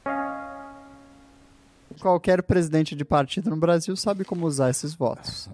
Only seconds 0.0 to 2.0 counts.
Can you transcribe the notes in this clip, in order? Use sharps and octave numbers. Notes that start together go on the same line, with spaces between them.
C#4 D#5 F5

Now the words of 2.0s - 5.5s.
E qualquer presidente de partido no Brasil sabe como usar esses votos.